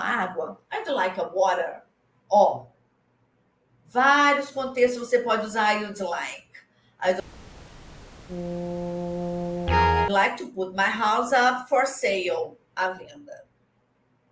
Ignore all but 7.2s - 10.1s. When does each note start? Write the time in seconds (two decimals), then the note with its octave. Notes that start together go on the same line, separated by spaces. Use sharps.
8.31 F3
9.68 E2 G#4 A#4